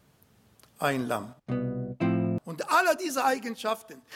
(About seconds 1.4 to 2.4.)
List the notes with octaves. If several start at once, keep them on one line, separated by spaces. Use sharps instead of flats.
C2 B2 B3
A2 F3 C4 E4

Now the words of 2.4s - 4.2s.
Und alle diese Eigenschaften,